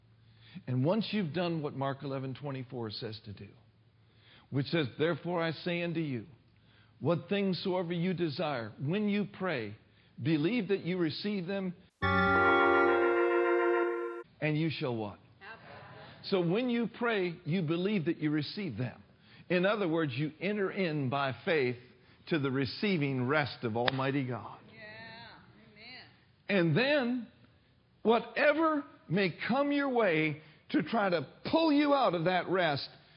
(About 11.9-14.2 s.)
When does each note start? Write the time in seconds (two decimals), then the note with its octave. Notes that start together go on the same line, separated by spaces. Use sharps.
12.02 F#2 C#4 G4 C#6 A6
12.35 F4 A#4
12.88 C5